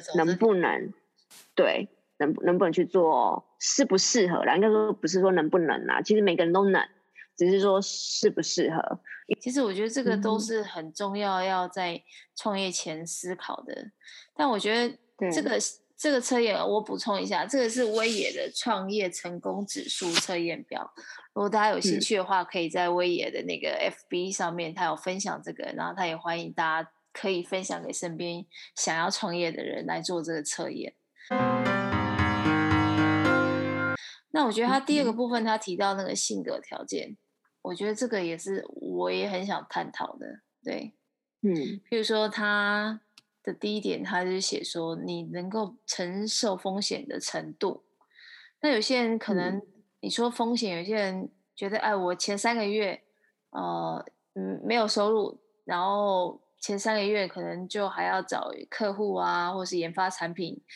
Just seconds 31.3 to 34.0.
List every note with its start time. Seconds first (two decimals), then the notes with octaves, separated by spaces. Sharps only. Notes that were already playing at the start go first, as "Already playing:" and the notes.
Already playing: G#3 B3 C4 C5
31.39 B2
31.65 G3 D5
31.92 G#2
32.19 G#2
32.45 D#3
32.71 G#2
32.98 D#3
33.25 C4 F4